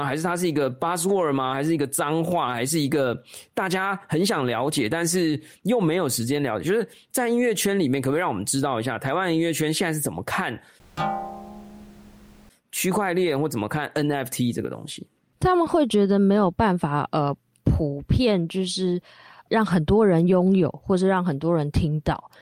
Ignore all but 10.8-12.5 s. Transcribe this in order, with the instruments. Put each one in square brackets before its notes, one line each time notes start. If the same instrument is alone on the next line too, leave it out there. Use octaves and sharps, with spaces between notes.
[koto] F3 G3 G#3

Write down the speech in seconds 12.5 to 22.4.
区块链，或怎么看 NFT 这个东西？他们会觉得没有办法呃普遍就是让很多人拥有，或是让很多人听到。